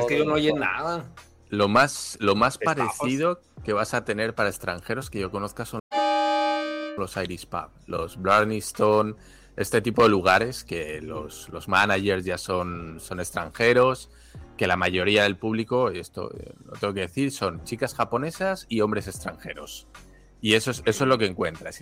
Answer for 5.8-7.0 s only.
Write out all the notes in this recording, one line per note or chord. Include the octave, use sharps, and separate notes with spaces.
D#4 D5 G#5